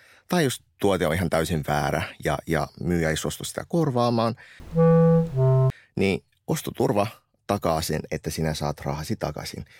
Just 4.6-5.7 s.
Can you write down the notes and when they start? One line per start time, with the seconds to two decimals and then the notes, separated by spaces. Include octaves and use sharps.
4.74 E3
5.31 C3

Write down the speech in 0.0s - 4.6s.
Tai jos tuote on ihan täysin väärä ja, ja myyjä ei suostu sitä korvaamaan,